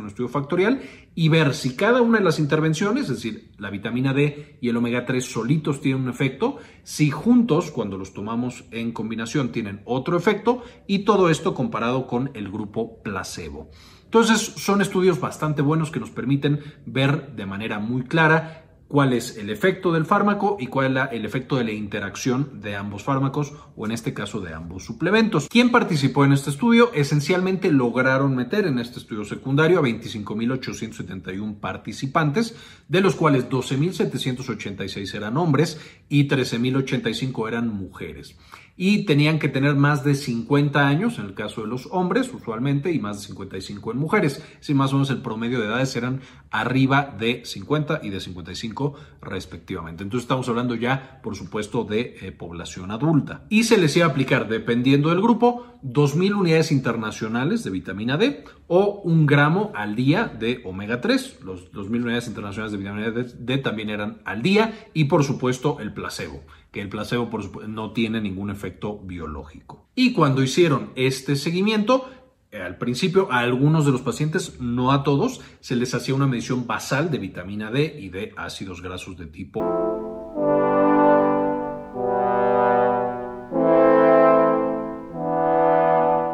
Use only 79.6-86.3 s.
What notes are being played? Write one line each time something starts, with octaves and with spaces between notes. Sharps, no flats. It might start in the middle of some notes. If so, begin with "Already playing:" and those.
Already playing: F3 A3 C4 E4
D3 G3 B3 D4
B2 G3 B3
E3 A3 C4 E4
E3 B3 D4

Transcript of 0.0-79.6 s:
un estudio factorial, y ver si cada una de las intervenciones, es decir, la vitamina D y el omega 3 solitos tienen un efecto, si juntos, cuando los tomamos en combinación, tienen otro efecto, y todo esto comparado con el grupo placebo. Entonces son estudios bastante buenos que nos permiten ver de manera muy clara cuál es el efecto del fármaco y cuál es el efecto de la interacción de ambos fármacos o en este caso de ambos suplementos. ¿Quién participó en este estudio? Esencialmente lograron meter en este estudio secundario a 25.871 participantes, de los cuales 12.786 eran hombres y 13.085 eran mujeres y tenían que tener más de 50 años en el caso de los hombres usualmente y más de 55 en mujeres. Si más o menos el promedio de edades eran arriba de 50 y de 55 respectivamente. Entonces estamos hablando ya, por supuesto, de eh, población adulta. Y se les iba a aplicar, dependiendo del grupo, 2.000 unidades internacionales de vitamina D o un gramo al día de omega 3. Los 2.000 unidades internacionales de vitamina D también eran al día y, por supuesto, el placebo que el placebo no tiene ningún efecto biológico. Y cuando hicieron este seguimiento, al principio a algunos de los pacientes, no a todos, se les hacía una medición basal de vitamina D y de ácidos grasos de tipo